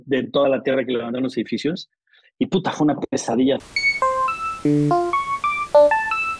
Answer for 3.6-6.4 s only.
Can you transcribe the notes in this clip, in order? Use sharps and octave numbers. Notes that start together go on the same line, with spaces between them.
C#7
C5
E6
D3
F4
C#6
D6
D4
A5
E6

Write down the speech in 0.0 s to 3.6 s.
de toda la tierra que levantaron los edificios. Y puta, fue una pesadilla